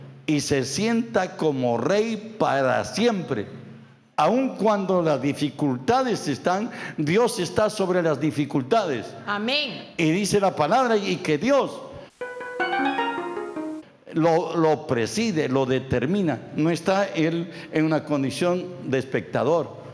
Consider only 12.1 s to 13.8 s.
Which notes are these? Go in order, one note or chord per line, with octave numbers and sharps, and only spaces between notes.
B4
B4
F4 F#5
G5
C#4
G#5
A#4 A#5
F4
G#4
D#4